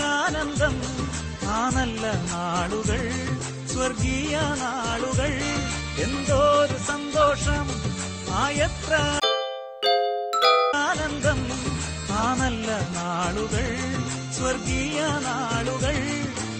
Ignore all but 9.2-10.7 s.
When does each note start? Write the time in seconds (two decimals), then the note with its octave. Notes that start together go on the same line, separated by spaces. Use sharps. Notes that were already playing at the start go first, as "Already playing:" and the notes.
9.22 A4 C5 E5 G5 D6
9.83 G#4 C5 F5
10.33 E6
10.42 B4 E5 G5 D#6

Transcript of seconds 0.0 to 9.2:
ആനന്ദം. ആ നല്ല നാളുകൾ. സ്വർഗീയ നാളുകൾ. എന്തോരു സന്തോഷം. ആ എത്ര